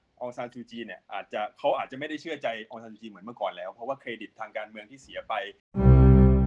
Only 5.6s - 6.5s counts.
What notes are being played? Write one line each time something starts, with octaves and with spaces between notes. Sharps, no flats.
C2 C3 G3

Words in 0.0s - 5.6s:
องซานซูจีเนี่ยอาจจะเขาอาจจะไม่ได้เชื่อใจองซานซูจีเหมือนเมื่อก่อนแล้ว เพราะว่าเครดิตทางการเมืองที่เสียไป